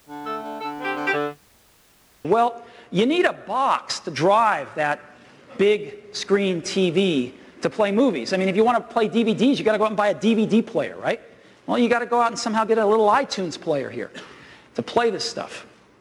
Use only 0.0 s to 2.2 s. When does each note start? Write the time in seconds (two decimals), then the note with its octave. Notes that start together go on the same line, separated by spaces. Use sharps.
0.08 D3
0.26 A3 A4
0.43 D3
0.61 D3 A4
0.78 C4
0.84 G4
0.95 D3
1.07 G4
1.13 D3